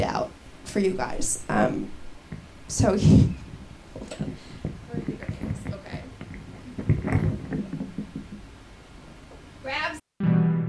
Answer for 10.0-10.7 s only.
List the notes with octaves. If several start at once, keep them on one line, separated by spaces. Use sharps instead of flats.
B2 E3 G3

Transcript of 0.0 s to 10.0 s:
out for you guys. Um, so he, hold on. Okay. Grabs